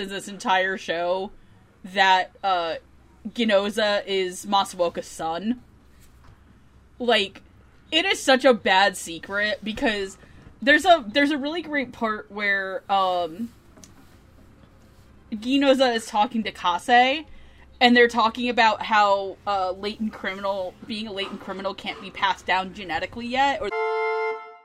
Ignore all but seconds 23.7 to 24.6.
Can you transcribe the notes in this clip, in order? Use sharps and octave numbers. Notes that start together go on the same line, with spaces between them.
A4 F5 C6